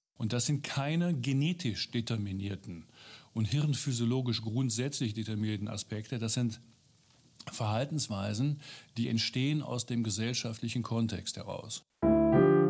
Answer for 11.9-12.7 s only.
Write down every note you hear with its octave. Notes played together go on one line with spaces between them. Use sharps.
D2 E4
D3 F3 G4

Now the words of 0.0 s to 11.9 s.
Und das sind keine genetisch determinierten und hirnphysiologisch grundsätzlich determinierten Aspekte. Das sind Verhaltensweisen, die entstehen aus dem gesellschaftlichen Kontext heraus.